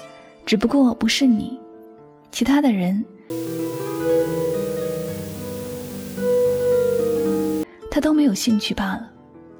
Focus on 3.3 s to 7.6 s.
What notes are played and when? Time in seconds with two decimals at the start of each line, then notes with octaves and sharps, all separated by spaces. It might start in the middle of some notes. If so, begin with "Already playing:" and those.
Already playing: B2 A#3 E4
3.45 E3 G4
3.59 E4
3.72 C#3 E4
3.79 G4
3.86 G#4
3.99 D#2 B4
4.09 C#5
4.19 B4
4.27 E3
4.53 G3 D#5
4.76 G3 C#5 D#5
5.08 G2 C#5
5.35 B3
5.62 G1
5.90 G3
6.17 G3 B4
6.45 G1
6.60 B4
6.71 A#3 A#4
6.98 A#3 D#4
7.16 C#4
7.25 G3 D#4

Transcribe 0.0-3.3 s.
只不过不是你，其他的人，